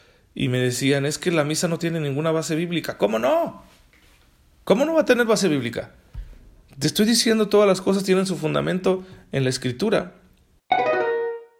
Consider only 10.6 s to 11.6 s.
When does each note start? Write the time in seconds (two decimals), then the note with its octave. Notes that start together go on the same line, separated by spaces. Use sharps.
10.72 F#5
10.79 B4
10.86 D#5
10.93 F#4
11.00 A#4